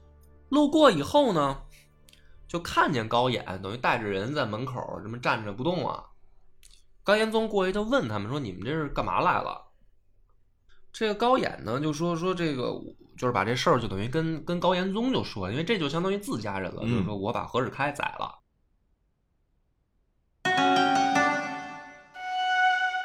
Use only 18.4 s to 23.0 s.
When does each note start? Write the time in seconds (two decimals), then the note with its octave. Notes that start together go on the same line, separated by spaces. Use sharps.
20.45 F#4
20.57 C#4
20.76 G5
20.95 F#5
21.15 D4
22.20 F#5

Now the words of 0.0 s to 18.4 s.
路过以后呢，就看见高演等于带着人在门口这么站着不动啊。高延宗过去就问他们说：“你们这是干嘛来了？”这个高演呢就说说这个就是把这事儿就等于跟跟高延宗就说，因为这就相当于自家人了，嗯就是说我把何日开宰了。